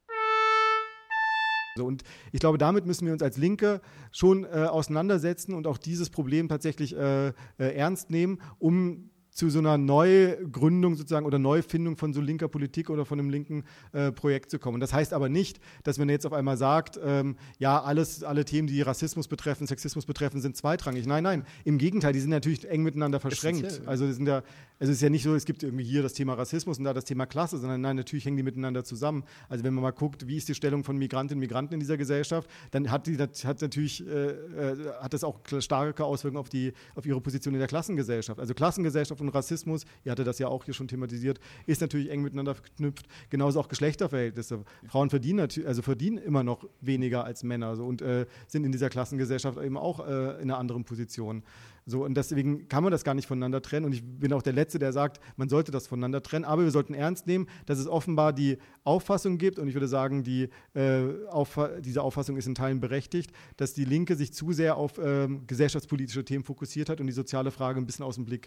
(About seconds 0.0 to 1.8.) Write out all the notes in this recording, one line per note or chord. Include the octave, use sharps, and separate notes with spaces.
A4
A5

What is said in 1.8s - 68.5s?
So, und ich glaube, damit müssen wir uns als Linke schon äh, auseinandersetzen und auch dieses Problem tatsächlich äh, äh, ernst nehmen, um zu so einer Neugründung sozusagen oder Neufindung von so linker Politik oder von einem linken äh, Projekt zu kommen. Das heißt aber nicht, dass man jetzt auf einmal sagt, ähm, ja, alles, alle Themen, die Rassismus betreffen, Sexismus betreffen, sind zweitrangig. Nein, nein, im Gegenteil, die sind natürlich eng miteinander verschränkt. Also sind ja, also es ist ja nicht so, es gibt irgendwie hier das Thema Rassismus und da das Thema Klasse, sondern nein, natürlich hängen die miteinander zusammen. Also wenn man mal guckt, wie ist die Stellung von Migrantinnen und Migranten in dieser Gesellschaft, dann hat die hat natürlich äh, äh hat das auch starke Auswirkungen auf die auf ihre Position in der Klassengesellschaft. Also Klassengesellschaft und Rassismus, ihr hatte das ja auch hier schon thematisiert, ist natürlich eng miteinander verknüpft. Genauso auch Geschlechterverhältnisse. Frauen verdienen also verdienen immer noch weniger als Männer so, und äh, sind in dieser Klassengesellschaft eben auch äh, in einer anderen Position. So, und deswegen kann man das gar nicht voneinander trennen. Und ich bin auch der Letzte, der sagt, man sollte das voneinander trennen. Aber wir sollten ernst nehmen, dass es offenbar die Auffassung gibt, und ich würde sagen, die, äh, auf, diese Auffassung ist in Teilen berechtigt, dass die Linke sich zu sehr auf ähm, gesellschaftspolitische Themen fokussiert hat und die soziale Frage ein bisschen aus dem Blick,